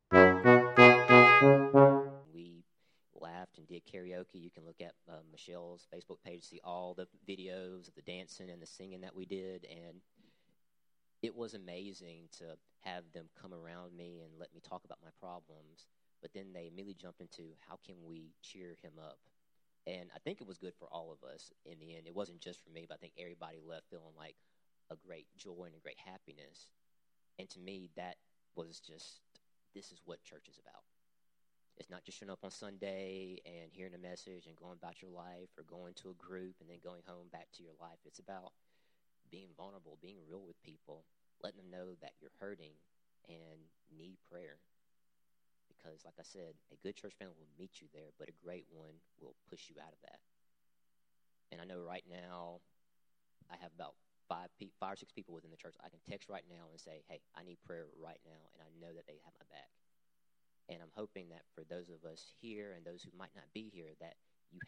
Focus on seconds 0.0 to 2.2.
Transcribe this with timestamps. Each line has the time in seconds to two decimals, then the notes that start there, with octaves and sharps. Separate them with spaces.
0.13 F#2 E4
0.45 B2 F#4
0.77 B2 G#4
1.09 B2 G#4
1.42 C#3
1.74 C#3